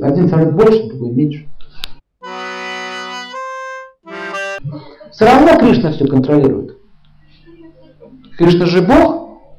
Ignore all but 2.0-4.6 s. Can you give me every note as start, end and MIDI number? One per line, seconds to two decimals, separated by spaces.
2.24 3.32 54
2.24 3.32 59
2.24 3.32 71
3.34 3.87 72
4.06 4.33 53
4.06 4.33 55
4.06 4.33 64
4.33 4.55 67
4.33 4.55 74